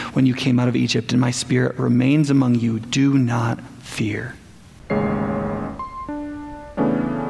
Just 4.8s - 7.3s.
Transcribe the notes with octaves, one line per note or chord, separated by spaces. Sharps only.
A1 D#2 C#3 G#3 C#5 C7
C6
D4
C#3 E3 A3 B3 C#4 D4